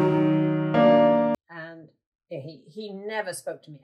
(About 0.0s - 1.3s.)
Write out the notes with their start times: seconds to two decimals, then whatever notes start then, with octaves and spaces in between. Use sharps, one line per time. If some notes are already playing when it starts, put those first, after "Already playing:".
Already playing: D#3 F#3
0.74 A#3 D4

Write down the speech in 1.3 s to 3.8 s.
And he he never spoke to me.